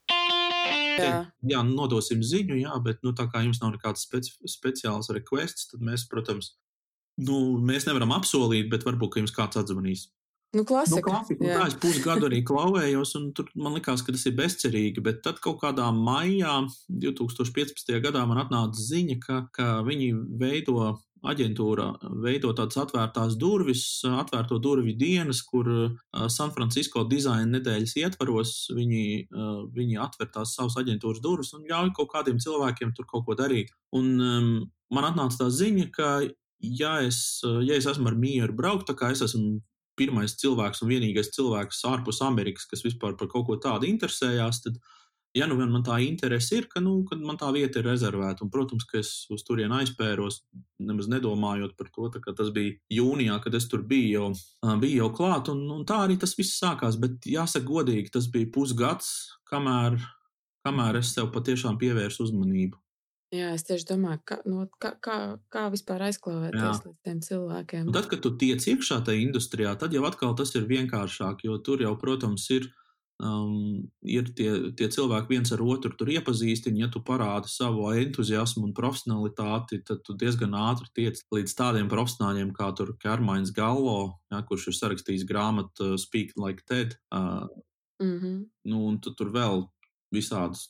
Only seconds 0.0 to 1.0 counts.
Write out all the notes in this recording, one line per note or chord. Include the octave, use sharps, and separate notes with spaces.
F4
F4
F4
C4
D4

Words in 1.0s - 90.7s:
jā. teica, jā, nu, nodosim ziņu, jā, bet nu, tā kā jums nav nekāds speci speciāls requests, tad mēs, protams, nu, mēs nevaram apsolīt, bet varbūt jums kāds atzvanīs. Nu, klasika. Nu, klasika. Nu, tā es pusgadu arī klauvējos, un tur man likās, ka tas ir bezcerīgi. Bet tad kaut kādā maijā, 2015. gadā, man atnāca ziņa, ka, ka viņi veido aģentūra veido tādas atvērtās durvis, atvērto durvju dienas, kur San Francisco dizaina nedēļas ietvaros viņi, viņi atver tās savas aģentūras durvis un ļauj kaut kādiem cilvēkiem tur kaut ko darīt. Un um, man atnāca tā ziņa, ka, ja es, ja es esmu ar mieru braukt, tā kā es esmu pirmais cilvēks un vienīgais cilvēks ārpus Amerikas, kas vispār par kaut ko tādu interesējās, tad, ja nu man tā interese ir, ka, nu, ka man tā vieta ir rezervēta, un, protams, ka es uz turieni aizpēros, nemaz nedomājot par to, tas bija jūnijā, kad es tur biju jau, biju jau klāt, un, un tā arī tas viss sākās. Bet jāsaka godīgi, tas bija pusgads, kamēr, kamēr es sev patiešām pievērsu uzmanību. Jā, es tieši domāju, kā, no, kā, kā, kā vispār aizklāvēties līdz tiem cilvēkiem. Un tad, kad tu tiec iekšā tajā industrijā, tad jau atkal tas ir vienkāršāk, jo tur jau, protams, ir, um, ir tie, tie cilvēki viens ar otru tur iepazīstini. Ja tu parādi savu entuziasmu un profesionalitāti, tad tu diezgan ātri tiec līdz tādiem profesionāļiem kā Kermains Gallo, ja, kurš ir sarakstījis grāmatu Speak Like Ted. Uh, mm -hmm. nu, un tu tur vēl visādas